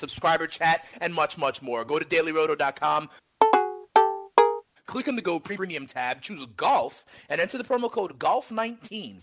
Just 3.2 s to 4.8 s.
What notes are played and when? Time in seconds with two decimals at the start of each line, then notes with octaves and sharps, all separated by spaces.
3.41 A4
3.53 F#4 G#4
3.96 G4 A4
4.38 G#4 A#4